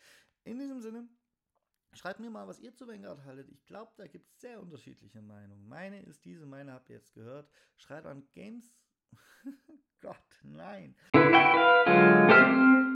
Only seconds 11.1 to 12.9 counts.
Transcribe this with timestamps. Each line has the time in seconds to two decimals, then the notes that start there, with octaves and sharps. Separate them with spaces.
11.14 D3 E4 B4
11.33 E4 F#4 G5
11.54 B4 F5
11.86 D3 F#3 G#3 F4
12.29 A3 G4 C5 E5 F6
12.40 C4 F6